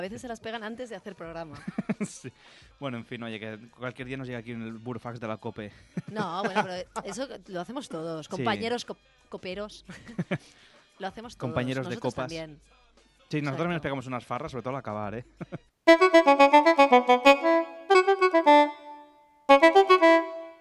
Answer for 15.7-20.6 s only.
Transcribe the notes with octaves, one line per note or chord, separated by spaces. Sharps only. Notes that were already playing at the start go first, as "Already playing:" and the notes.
E4
F#4
E4
C#4
C#4
D4
E4
C#4
B3
B3
C#4
E4
G4
F#4
G4
F#4
E4
D4
C#4
E4
G4
F#4
E4